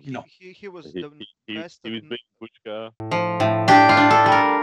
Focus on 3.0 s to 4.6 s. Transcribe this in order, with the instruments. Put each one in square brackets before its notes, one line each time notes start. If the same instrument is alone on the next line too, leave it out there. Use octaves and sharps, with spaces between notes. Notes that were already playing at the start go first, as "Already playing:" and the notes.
Already playing: [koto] A2
F3
A2
D4 G4
F4
D4
A4
G3
A#4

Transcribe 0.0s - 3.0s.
He, he, he was he, the he, best. He, was being Pushkar.